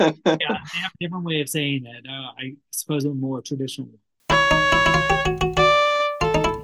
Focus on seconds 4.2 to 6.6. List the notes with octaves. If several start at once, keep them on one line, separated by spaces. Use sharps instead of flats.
E4 C#5
D#4
E4
E4
F4
G4
F#4
F#4
F#4 D5
F4 A4
D#4
E4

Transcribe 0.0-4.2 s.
they have a different way of saying it. Uh, I suppose a more traditional.